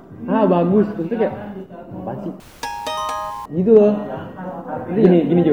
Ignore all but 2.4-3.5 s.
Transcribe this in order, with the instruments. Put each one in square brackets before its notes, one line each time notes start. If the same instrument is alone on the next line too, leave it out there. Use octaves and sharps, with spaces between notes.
[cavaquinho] G#5 [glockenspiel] A#5
[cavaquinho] D#5 [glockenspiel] A#5
[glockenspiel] C6
[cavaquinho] G#5